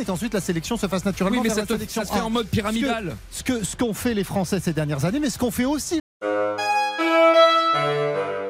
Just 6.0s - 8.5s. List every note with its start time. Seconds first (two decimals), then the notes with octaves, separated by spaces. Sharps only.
6.22 G#2
6.59 G#5
6.99 E4
7.34 E5
7.73 D3
8.14 G2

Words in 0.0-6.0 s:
qu'ensuite la sélection se fasse naturellement. Oui, mais vers ça la te- sélection ça se fait en mode pyramidal. Ce que ce qu'ont fait les Français ces dernières années, mais ce qu'ont fait aussi